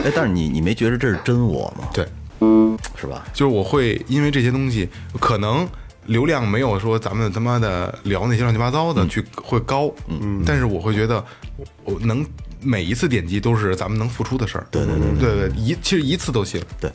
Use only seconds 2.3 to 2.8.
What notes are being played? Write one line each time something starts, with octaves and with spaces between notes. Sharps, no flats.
A2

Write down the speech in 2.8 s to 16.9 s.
是吧？就是我会因为这些东西，可能流量没有说咱们他妈的聊那些乱七八糟的去会高，嗯，但是我会觉得我我能每一次点击都是咱们能付出的事儿，对对对对。对，一其实一次都行，对。